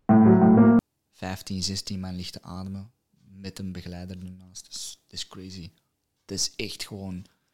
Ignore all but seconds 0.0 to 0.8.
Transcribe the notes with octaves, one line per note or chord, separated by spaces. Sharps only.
A2
F#3
A2
A#3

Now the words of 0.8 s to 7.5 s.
15, 16 man ligt te ademen met een begeleider ernaast. Dat is, dat is crazy. Dat is echt gewoon...